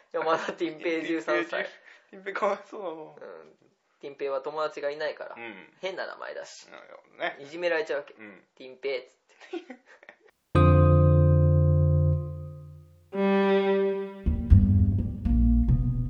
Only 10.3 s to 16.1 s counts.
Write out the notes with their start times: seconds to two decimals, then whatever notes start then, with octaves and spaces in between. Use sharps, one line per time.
10.55 F2 D3 F4 C5 D#6
13.14 G3
14.26 D#2
14.50 E2 G2
14.98 G3
15.25 A#1 A#3
15.68 D#1 B2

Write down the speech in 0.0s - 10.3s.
山田ティンペイ13歳 ティンペイかわいそううんティンペイは友達がいないから。変な名前だし。いじめられちゃうわけうん。ティンペイっつって